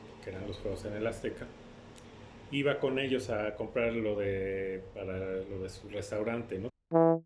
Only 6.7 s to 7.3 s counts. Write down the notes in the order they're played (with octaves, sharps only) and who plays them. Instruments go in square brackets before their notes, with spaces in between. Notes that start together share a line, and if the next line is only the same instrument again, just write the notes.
[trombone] E3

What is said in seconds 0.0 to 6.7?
que eran los juegos en el Azteca, iba con ellos a comprar lo de para lo de su restaurante, ¿no?